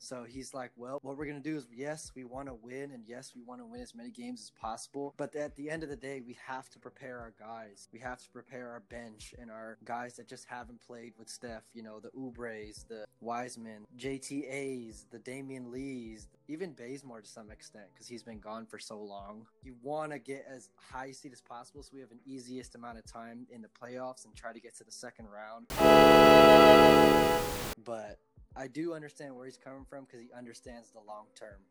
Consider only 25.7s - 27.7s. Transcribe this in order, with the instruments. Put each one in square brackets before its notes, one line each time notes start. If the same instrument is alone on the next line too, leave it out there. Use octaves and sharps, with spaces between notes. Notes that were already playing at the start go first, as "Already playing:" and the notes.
[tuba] D2 [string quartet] G#4 B4 [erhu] E5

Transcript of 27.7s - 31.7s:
But I do understand where he's coming from because he understands the long term.